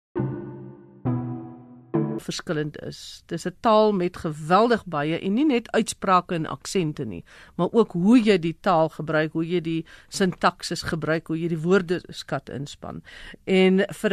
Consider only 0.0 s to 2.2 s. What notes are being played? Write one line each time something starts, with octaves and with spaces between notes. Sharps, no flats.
C3 G3 D4 F4
B2 B3 E4
D3 A3 E4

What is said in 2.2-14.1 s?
verskillend is. Dis 'n taal met geweldig baie en nie net uitsprake en aksente nie, maar ook hoe jy die taal gebruik, hoe jy die sintaksis gebruik, hoe jy die woordeskat inspann. En vir